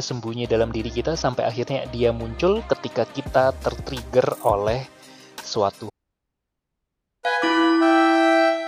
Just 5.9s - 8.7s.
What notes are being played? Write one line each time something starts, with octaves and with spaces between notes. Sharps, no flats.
B4 F5 G#5
E4 B5 D6
E5 G5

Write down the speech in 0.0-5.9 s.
sembunyi dalam diri kita sampai akhirnya dia muncul ketika kita tertrigger oleh suatu